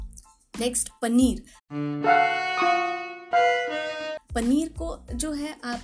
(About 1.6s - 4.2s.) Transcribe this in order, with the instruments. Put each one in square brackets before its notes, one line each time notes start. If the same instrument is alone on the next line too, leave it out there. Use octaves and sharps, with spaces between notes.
[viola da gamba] D3
[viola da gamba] F#4 [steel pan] A4 F5 F#5
[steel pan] F4 C#6 D#6
[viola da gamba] B4 [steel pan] F5
[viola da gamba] D#4